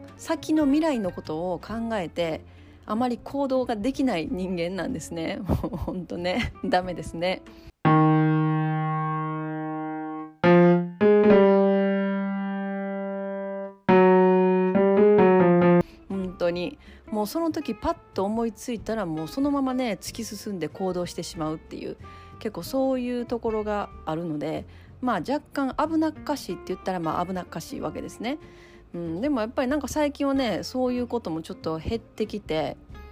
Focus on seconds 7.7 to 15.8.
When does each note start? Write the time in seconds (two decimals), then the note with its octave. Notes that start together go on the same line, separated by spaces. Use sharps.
7.85 D#3
10.44 F3
11.01 G#3
11.23 G#3
11.30 G3
13.89 F#3
14.75 G3
14.97 G#3
15.18 F#3
15.40 F3
15.61 F3